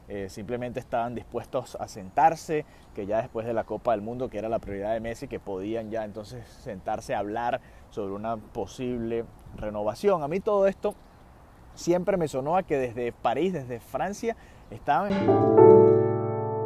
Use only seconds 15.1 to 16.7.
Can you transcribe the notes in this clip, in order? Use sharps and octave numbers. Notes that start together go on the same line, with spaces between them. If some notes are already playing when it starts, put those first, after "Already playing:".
Already playing: G3
A2
E4 G4
A2
F#4 A4
G3